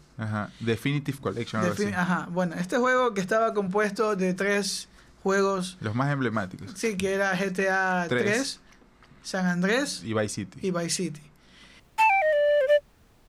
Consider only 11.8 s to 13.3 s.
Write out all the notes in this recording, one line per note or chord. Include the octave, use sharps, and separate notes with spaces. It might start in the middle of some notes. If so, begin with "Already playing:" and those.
A5
G5
D#5
D5
C5
D5